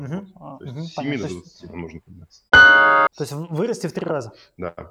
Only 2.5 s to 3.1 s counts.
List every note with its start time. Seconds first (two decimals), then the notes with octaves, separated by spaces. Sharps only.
2.53 D#4 G#4 C#5 F5 F#6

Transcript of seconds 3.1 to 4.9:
То есть вырасти в три раза. Да.